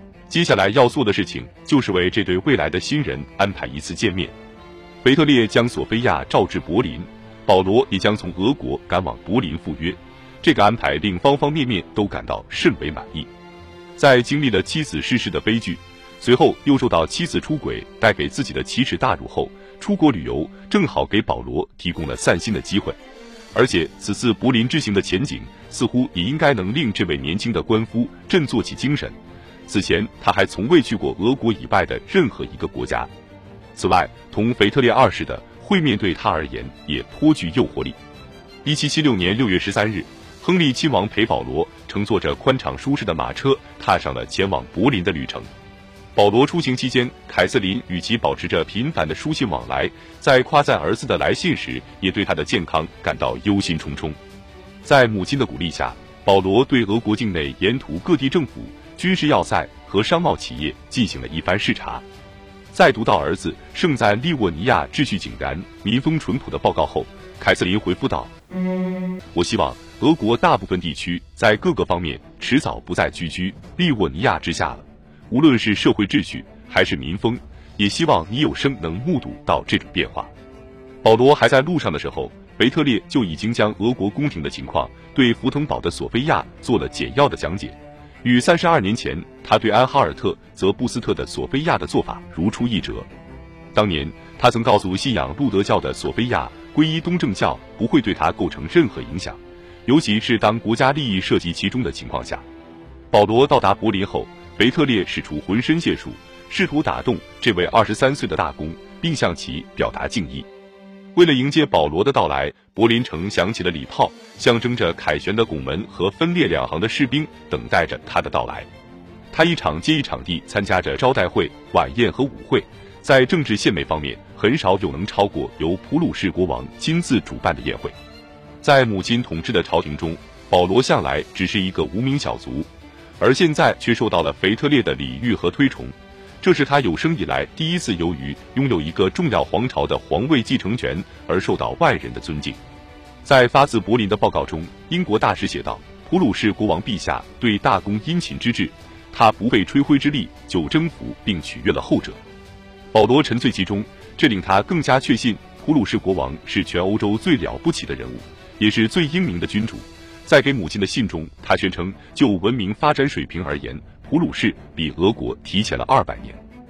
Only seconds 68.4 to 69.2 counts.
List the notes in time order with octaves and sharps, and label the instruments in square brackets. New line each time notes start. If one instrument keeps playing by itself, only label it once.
[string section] F#3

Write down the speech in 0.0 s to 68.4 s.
接下来要做的事情就是为这对未来的新人安排一次见面。腓特烈将索菲亚召至柏林，保罗也将从俄国赶往柏林赴约。这个安排令方方面面都感到甚为满意。在经历了妻子逝世的悲剧，随后又受到妻子出轨带给自己的奇耻大辱后，出国旅游正好给保罗提供了散心的机会。而且此次柏林之行的前景似乎也应该能令这位年轻的官夫振作起精神。此前他还从未去过俄国以外的任何一个国家。此外，同腓特烈二世的会面对他而言也颇具诱惑力。一七七六年六月十三日，亨利亲王陪保罗乘坐着宽敞舒适的马车，踏上了前往柏林的旅程。保罗出行期间，凯瑟琳与其保持着频繁的书信往来，在夸赞儿子的来信时，也对他的健康感到忧心忡忡。在母亲的鼓励下，保罗对俄国境内沿途各地政府。军事要塞和商贸企业进行了一番视察，在读到儿子胜在利沃尼亚秩序井然、民风淳朴的报告后，凯瑟琳回复道